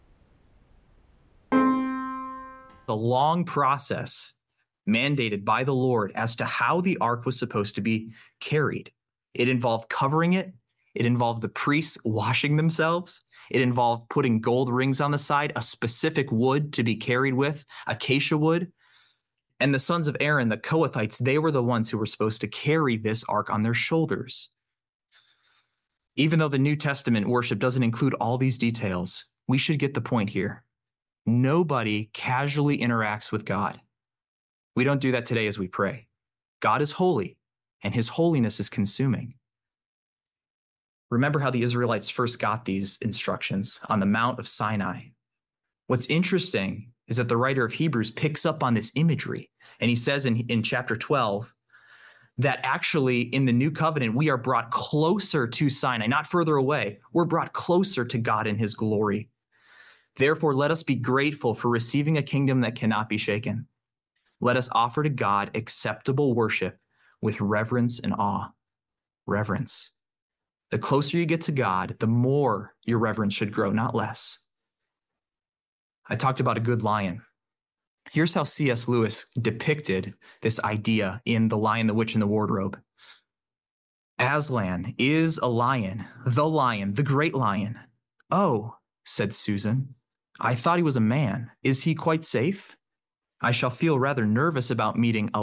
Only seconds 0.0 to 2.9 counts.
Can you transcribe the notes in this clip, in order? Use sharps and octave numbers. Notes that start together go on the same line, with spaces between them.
C4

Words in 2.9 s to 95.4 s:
a long process mandated by the Lord as to how the ark was supposed to be carried. It involved covering it, it involved the priests washing themselves, it involved putting gold rings on the side, a specific wood to be carried with, acacia wood. And the sons of Aaron, the Kohathites, they were the ones who were supposed to carry this ark on their shoulders. Even though the New Testament worship doesn't include all these details, we should get the point here. Nobody casually interacts with God. We don't do that today as we pray. God is holy, and his holiness is consuming. Remember how the Israelites first got these instructions on the Mount of Sinai. What's interesting is that the writer of Hebrews picks up on this imagery, and he says in, in chapter 12 that actually in the new covenant, we are brought closer to Sinai, not further away. We're brought closer to God in his glory. Therefore, let us be grateful for receiving a kingdom that cannot be shaken. Let us offer to God acceptable worship with reverence and awe. Reverence. The closer you get to God, the more your reverence should grow, not less. I talked about a good lion. Here's how C.S. Lewis depicted this idea in The Lion, the Witch, and the Wardrobe. Aslan is a lion, the lion, the great lion. Oh, said Susan, I thought he was a man. Is he quite safe? I shall feel rather nervous about meeting a